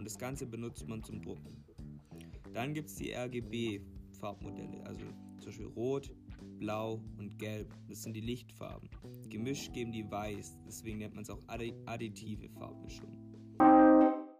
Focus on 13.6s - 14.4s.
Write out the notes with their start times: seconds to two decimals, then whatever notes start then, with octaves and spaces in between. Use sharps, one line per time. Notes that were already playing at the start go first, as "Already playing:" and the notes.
Already playing: C4 D#4 G4